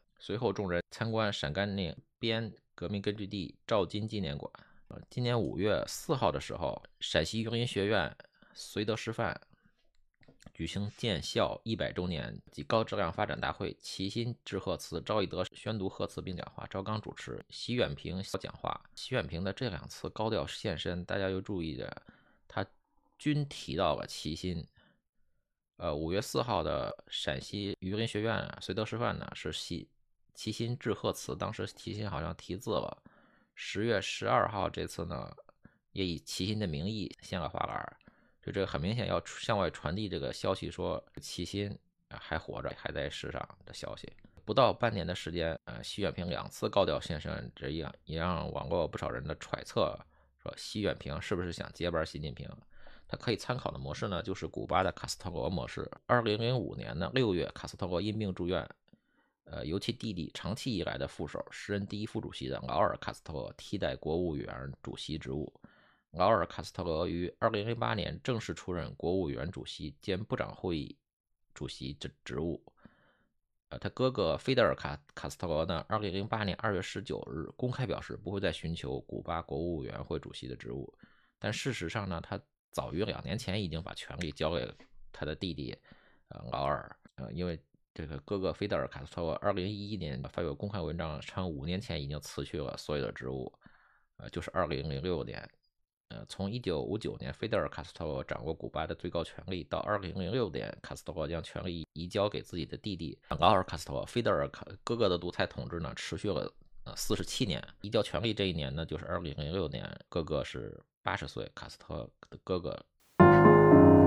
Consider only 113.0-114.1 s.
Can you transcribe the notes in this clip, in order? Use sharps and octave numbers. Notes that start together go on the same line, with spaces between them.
G#1 F4
G#3 F4
F#2 D#4